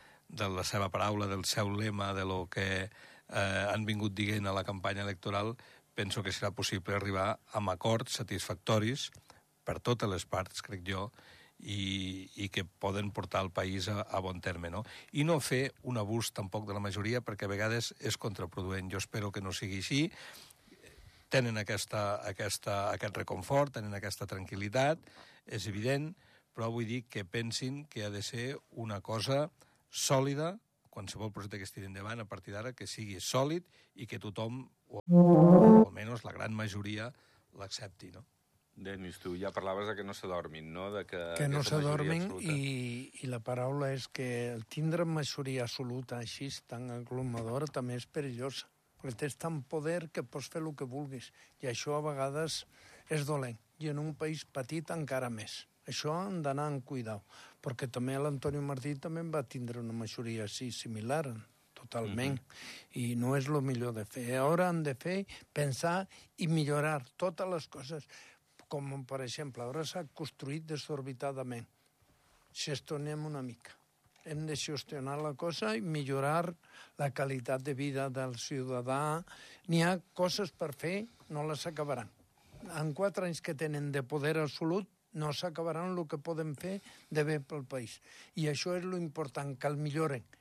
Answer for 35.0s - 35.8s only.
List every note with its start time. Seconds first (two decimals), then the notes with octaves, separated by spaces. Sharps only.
35.08 F3
35.25 F3
35.34 D#3
35.43 F3
35.51 F#3
35.60 A3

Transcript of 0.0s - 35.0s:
de la seva paraula, del seu lema, de lo que eh, han vingut dient a la campanya electoral, penso que serà possible arribar amb acords satisfactoris per totes les parts, crec jo, i, i que poden portar el país a, a bon terme, no? I no fer un abús tampoc de la majoria, perquè a vegades és contraproduent. Jo espero que no sigui així, tenen aquesta, aquesta, aquest reconfort, tenen aquesta tranquil·litat, és evident, però vull dir que pensin que ha de ser una cosa sòlida, qualsevol projecte que estigui endavant a partir d'ara, que sigui sòlid i que tothom, o